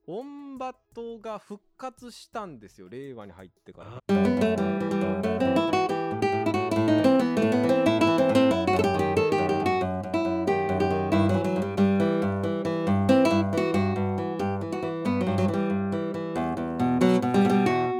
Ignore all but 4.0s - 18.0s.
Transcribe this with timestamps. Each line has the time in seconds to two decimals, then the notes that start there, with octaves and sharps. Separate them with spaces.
4.09 G3
4.15 F#2
4.25 B3
4.37 F#2 A3
4.58 E3 G3
4.80 E3
4.91 G3
5.01 F#2
5.23 F#2 A3
5.40 E3 C4
5.56 E4
5.68 E3
5.73 F#4
5.89 E3 G4
6.11 A2
6.22 G4
6.32 A2
6.46 E4
6.54 A2 F#4
6.71 A2 E4
6.88 D#4
6.98 E3
7.04 C4
7.19 E3 B3
7.37 A3
7.42 A2
7.52 B3
7.63 E3
7.69 C4
7.86 A2 E4
8.01 E4
8.07 E3
8.18 C4
8.29 A2
8.35 C4
8.51 F#2 E4
8.67 F#4
8.73 F#2
8.79 A4
8.84 G4
8.94 D#3 G4
9.16 D#3 A4
9.32 G4
9.38 F#2
9.49 G4
9.60 F#2
9.66 F#4
9.81 F#2
10.03 F#2
10.14 E4
10.25 F#2
10.47 D#3 G4
10.69 F#2
10.80 G4
10.90 D#3
11.12 G2 E4
11.29 E3 F#3
11.44 F#3
11.56 G2
11.62 G3
11.77 G2 G3
12.00 E3
12.22 G2
12.43 E3
12.65 E3
12.87 G2
13.09 E3 C4
13.25 E4
13.30 G2
13.53 E3 F#4
13.74 G2 F#4
13.96 G2
14.18 E3
14.39 G2 G4
14.61 E3
14.72 F#4
14.82 E3
15.05 G2 B3
15.21 F#3
15.27 G2
15.38 F#3
15.48 E3
15.54 G3
15.70 G2
15.92 E3
16.14 E3
16.36 E2
16.57 E2
16.79 B2
17.01 B2 F#3
17.22 B2
17.34 G3
17.45 B2 G3
17.66 E2 F#4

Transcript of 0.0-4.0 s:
オンバトが復活したんですよ令和に入ってから。